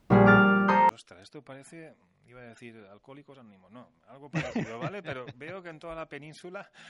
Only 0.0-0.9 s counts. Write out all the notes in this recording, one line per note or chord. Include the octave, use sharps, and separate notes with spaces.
A#1 G3 G#4
D6 F6 A6
A4 C5 A#5 C6 D#6 G6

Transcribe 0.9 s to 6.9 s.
Ostras, esto parece, iba a decir, alcohólicos anónimos. No, algo parecido, ¿vale? Pero veo que en toda la península